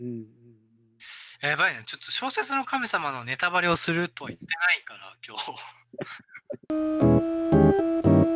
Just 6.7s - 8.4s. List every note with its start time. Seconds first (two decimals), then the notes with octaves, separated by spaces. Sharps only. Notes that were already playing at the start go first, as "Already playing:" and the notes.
Already playing: D#4
7.00 E2 B2 G#3 C#4 E4
7.52 E2 D#3 G#3 C#4 G4
7.79 E4
8.04 G2 D#3 A#3 C#4 E4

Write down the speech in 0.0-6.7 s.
ん。やばいな、ちょっと小説の神様のネタバレをするとは言ってないから、今日。